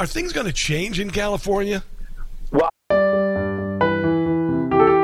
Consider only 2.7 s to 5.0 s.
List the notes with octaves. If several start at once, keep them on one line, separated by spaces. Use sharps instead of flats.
G3 D5
G3
G2
G2
E3 B4
E3
E3
C3
E3 G4
A4
G4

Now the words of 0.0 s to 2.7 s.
are things going to change in California? Well,